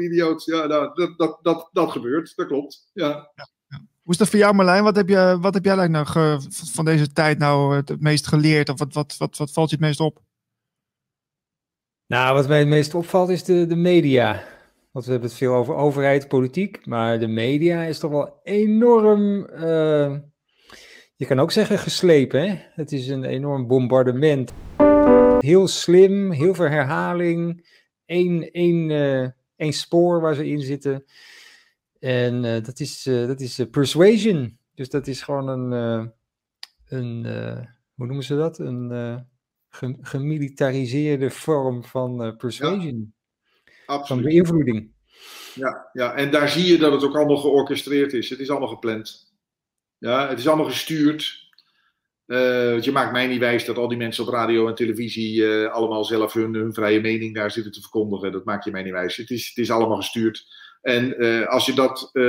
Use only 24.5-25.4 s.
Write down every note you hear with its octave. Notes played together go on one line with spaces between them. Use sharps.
D4
B3